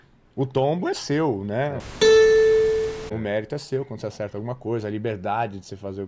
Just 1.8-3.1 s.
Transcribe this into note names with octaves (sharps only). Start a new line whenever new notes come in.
A4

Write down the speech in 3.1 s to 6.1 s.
O mérito é seu quando você acerta alguma coisa, a liberdade de você fazer o